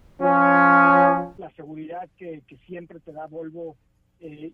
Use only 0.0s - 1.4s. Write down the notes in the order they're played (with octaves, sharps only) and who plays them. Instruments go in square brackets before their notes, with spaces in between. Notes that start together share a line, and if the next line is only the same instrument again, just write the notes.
[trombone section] F3 C#4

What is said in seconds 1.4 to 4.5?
la seguridad que, que siempre te da Volvo eh,